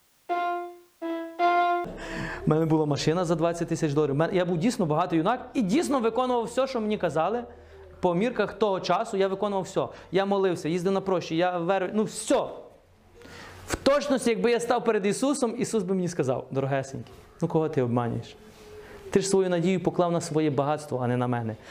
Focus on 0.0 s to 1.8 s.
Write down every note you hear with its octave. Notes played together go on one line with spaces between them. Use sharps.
F4
E4
F4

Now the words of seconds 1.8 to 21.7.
У мене була машина за 20 тисяч доларів. Я був дійсно багатий юнак і дійсно виконував все, що мені казали. По мірках того часу я виконував все. Я молився, їздив на прощі, я верив, ну все. В точності, якби я став перед Ісусом, Ісус би мені сказав, дорогесенький, ну кого ти обманюєш? Ти ж свою надію поклав на своє багатство, а не на мене.